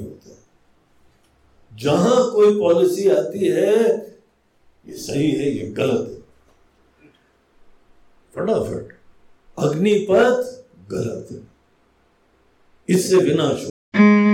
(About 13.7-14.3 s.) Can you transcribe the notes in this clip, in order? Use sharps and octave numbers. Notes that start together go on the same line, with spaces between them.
G#3